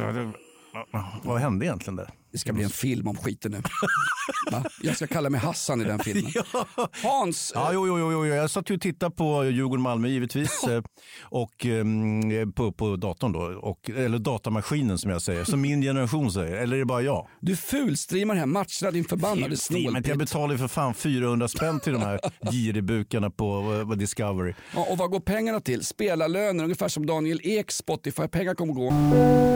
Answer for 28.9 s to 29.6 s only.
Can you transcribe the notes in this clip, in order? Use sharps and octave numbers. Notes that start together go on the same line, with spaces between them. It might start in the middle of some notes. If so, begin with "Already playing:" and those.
Already playing: D3
B3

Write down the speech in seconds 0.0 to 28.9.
Vad hände egentligen där? Det ska bli en film om skiten nu. Va? Jag ska kalla mig Hassan i den filmen. Hans! Ja, jo, jo, jo, jo. Jag satt ju och tittade på Djurgården-Malmö givetvis. eh, och, ehm, på, på datorn då. Och, eller datamaskinen som jag säger. Som min generation säger. Eller är det bara jag? Du fulstreamar hem matcherna din förbannade Men jag snålpitt. betalar ju för fan 400 spänn till de här giribukarna på eh, Discovery. Ja, och vad går pengarna till? Spelarlöner, ungefär som Daniel Eks Spotify-pengar kommer gå